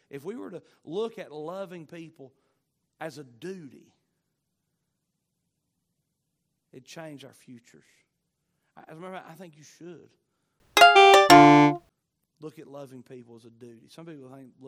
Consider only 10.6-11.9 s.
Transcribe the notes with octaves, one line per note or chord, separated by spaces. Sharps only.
G#4 F5
G4
D5
D3 F4